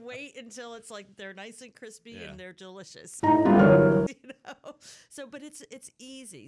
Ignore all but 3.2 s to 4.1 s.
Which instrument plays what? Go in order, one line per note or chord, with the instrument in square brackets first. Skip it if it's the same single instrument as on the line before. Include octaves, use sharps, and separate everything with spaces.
[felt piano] A2 D#4 A#5
G3 A3 B3 F4 G4
G1 E3 F#3 A#4 C#5 F6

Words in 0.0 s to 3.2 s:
wait until it's like they're nice and crispy Yeah. and they're delicious.